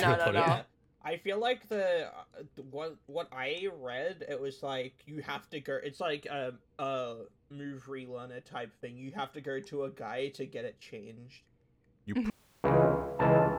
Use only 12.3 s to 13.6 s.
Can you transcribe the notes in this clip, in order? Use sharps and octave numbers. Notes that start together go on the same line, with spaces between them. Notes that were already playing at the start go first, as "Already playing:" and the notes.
C#2 C#3 E3 G#3
C#2 C#3 E3 G#3 A5